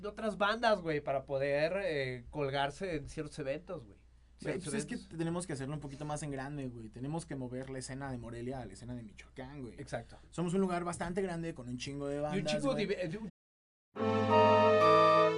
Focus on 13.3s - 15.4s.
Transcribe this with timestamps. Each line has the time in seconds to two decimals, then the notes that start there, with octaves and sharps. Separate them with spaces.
13.95 G#2 A3 C4 A4
14.30 A4 D#5 A#5
14.80 E3 D6